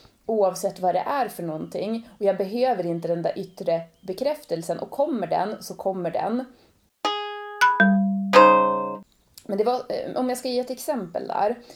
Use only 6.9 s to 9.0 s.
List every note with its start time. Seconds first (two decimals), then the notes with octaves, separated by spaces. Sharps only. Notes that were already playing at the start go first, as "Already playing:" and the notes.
7.05 G#4
7.61 B5 F#6
7.80 G3
8.33 C#3 D#4 C5